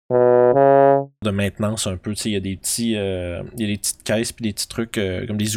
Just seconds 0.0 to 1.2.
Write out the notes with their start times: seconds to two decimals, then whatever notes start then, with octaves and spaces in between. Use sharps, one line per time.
0.11 B2
0.54 C#3